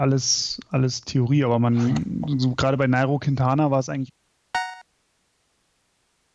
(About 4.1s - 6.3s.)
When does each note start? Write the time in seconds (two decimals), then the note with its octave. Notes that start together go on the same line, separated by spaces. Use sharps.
4.55 F#5 A#5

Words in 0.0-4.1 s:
alles, alles Theorie, aber man, so gerade bei Nairo Quintana war es eigentlich